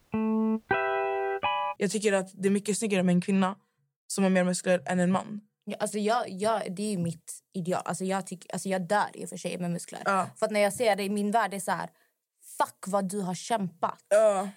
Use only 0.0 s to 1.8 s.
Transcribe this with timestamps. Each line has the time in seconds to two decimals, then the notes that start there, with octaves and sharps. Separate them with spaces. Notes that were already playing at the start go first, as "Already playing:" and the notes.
0.14 A3
0.71 G4 B4 E5
1.43 D5 G#5 B5